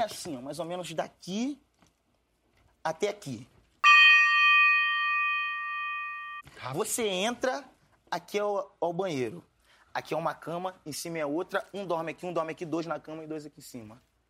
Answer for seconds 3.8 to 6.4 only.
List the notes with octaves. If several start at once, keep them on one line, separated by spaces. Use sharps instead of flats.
D6 A#6 D#7 G7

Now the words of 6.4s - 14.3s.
Você entra, aqui é o, é o, banheiro. Aqui é uma cama, em cima é outra. Um dorme aqui, um dorme aqui, dois na cama e dois aqui em cima.